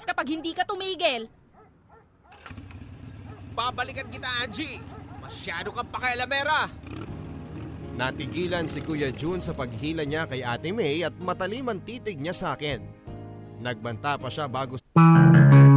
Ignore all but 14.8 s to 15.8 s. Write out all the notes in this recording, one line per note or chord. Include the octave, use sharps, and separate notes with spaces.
E3
C#2
C#2
C#3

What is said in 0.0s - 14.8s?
kapag hindi ka tumigil. Babalikan kita, Angie. Masyado kang pakialamera. Natigilan si Kuya June sa paghila niya kay Ate May at matalim ang titig niya sa akin. Nagbanta pa siya bago